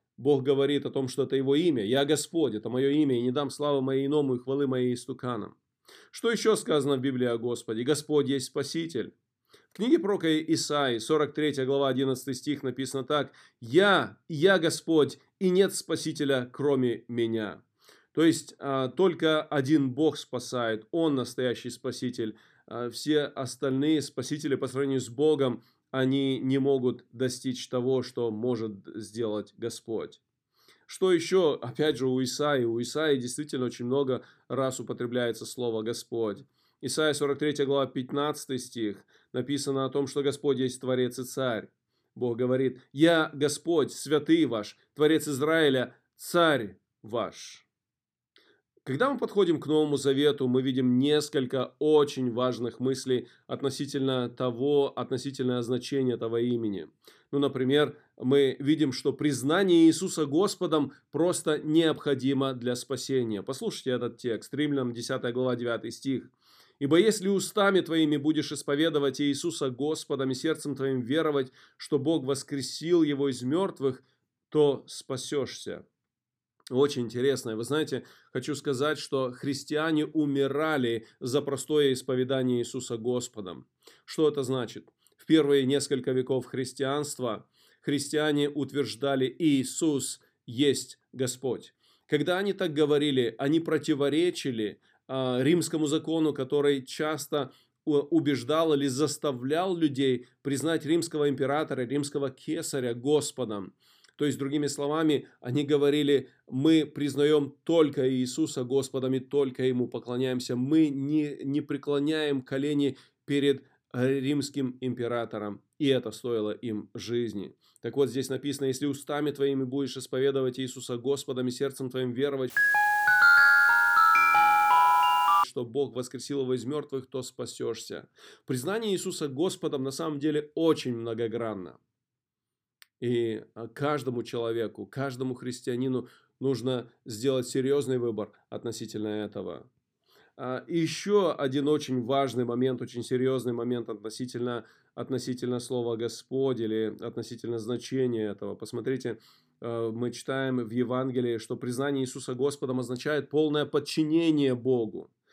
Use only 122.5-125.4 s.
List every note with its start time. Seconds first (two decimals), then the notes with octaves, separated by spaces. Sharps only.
122.57 G#6
122.74 G#5
123.07 F#6
123.22 F6
123.37 G#6
123.69 A#5
123.96 E6
124.15 D7
124.35 G#5
124.71 B5
125.03 F7
125.28 D6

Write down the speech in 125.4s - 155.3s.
что Бог воскресил его из мертвых, то спасешься. Признание Иисуса Господом на самом деле очень многогранно. И каждому человеку, каждому христианину нужно сделать серьезный выбор относительно этого. А, еще один очень важный момент, очень серьезный момент относительно, относительно слова Господь или относительно значения этого. Посмотрите, а, мы читаем в Евангелии, что признание Иисуса Господом означает полное подчинение Богу.